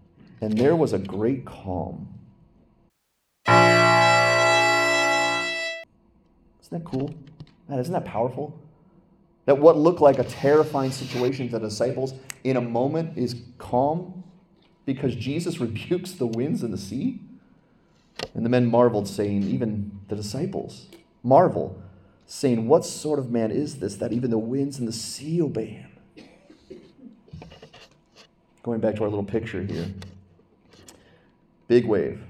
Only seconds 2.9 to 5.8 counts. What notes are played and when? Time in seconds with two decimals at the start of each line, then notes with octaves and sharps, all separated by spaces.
3.48 A#1 E5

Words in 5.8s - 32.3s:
Isn't that cool? Man, isn't that powerful? That what looked like a terrifying situation to the disciples in a moment is calm because Jesus rebukes the winds and the sea? And the men marveled, saying, even the disciples marvel, saying, What sort of man is this that even the winds and the sea obey him? Going back to our little picture here. Big wave.